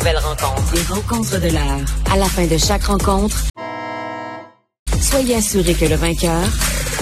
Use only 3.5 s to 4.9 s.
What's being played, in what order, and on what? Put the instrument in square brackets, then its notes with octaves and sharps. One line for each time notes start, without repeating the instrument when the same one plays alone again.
[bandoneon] G#2 B2 E4 A#5 C6